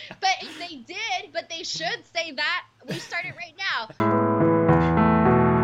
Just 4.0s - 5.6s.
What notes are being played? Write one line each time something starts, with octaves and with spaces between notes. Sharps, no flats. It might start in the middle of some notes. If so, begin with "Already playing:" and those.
Already playing: A2 G#3
B3
E3
E2
A3
B2